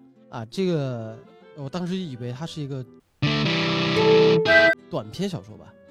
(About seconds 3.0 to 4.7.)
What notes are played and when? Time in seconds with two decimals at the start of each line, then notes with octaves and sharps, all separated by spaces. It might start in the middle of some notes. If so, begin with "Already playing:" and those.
3.23 D3 A3
3.45 E3 G3
3.96 A4
4.46 E4 G#4 E5 G6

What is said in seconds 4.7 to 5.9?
短篇小说吧，